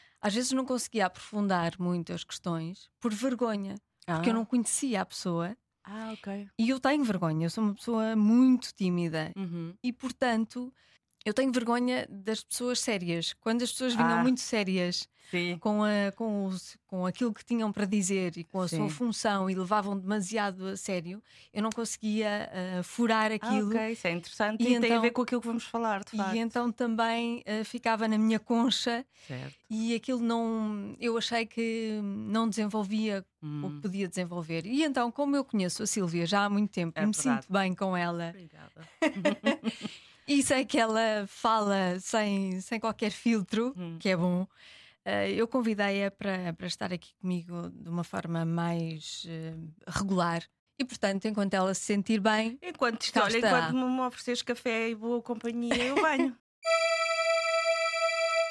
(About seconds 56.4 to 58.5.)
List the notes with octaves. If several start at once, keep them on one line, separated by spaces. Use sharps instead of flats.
E5 D7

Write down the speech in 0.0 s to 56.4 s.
às vezes não conseguia aprofundar muito as questões por vergonha, porque eu não conhecia a pessoa Ah, ok. e eu tenho vergonha. Eu sou uma pessoa muito tímida Uhum. e, portanto, eu tenho vergonha das pessoas sérias. Quando as pessoas vinham Ah. muito sérias Sim. com, a, com, os- com aquilo que tinham para dizer e com a sua Sim. função e levavam demasiado a sério, eu não conseguia ah, furar Ah, aquilo. ok, isso é interessante E e, tem a então- ver com aquilo que vamos falar, de facto. E então também ah, ficava na minha concha Certo. e aquilo não. Eu achei que não desenvolvia o Hum. que podia desenvolver. E então, como eu conheço a Sílvia já há muito tempo É e me verdade. sinto bem com ela Obrigada. e sei que ela fala sem, sem qualquer filtro, Hum. que é bom. eh, eu convidei-a para, para estar aqui comigo de uma forma mais eh, regular. E portanto, enquanto ela se sentir bem, Enquanto, isto, Cá olha, está. enquanto me ofereces café e boa companhia, eu venho.